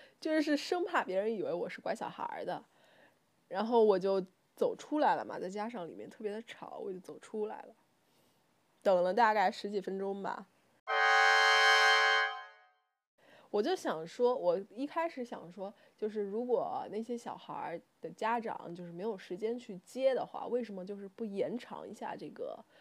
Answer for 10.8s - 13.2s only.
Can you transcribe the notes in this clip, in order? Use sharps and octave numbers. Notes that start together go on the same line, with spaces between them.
A4 C#5 D#5 F#5 G5 C6